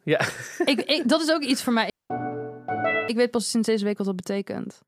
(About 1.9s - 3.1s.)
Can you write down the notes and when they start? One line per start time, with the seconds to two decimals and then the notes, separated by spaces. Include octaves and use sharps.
2.10 B2 A3 D4 F#5
2.68 A2 A3 D4 F#5
2.84 E5